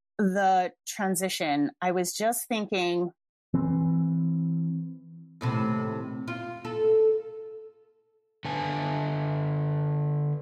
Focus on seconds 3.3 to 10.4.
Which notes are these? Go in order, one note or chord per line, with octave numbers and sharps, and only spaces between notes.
E3 C4
D#2 A2 C3
F4
A4
D3 B4 G#5 A5